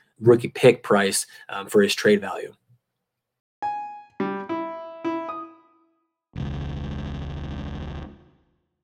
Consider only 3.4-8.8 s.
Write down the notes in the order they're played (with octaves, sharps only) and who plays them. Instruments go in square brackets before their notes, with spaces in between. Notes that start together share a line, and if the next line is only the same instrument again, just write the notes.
[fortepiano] G#5
G3
E4
E4
D#6
[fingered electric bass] E1 C#2